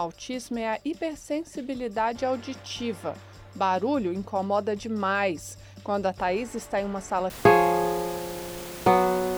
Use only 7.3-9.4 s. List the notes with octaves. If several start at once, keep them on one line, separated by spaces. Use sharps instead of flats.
F3 G#4 C#5
F#3 B3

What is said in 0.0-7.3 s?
autismo é a hipersensibilidade auditiva. Barulho incomoda demais. Quando a Thaís está em uma sala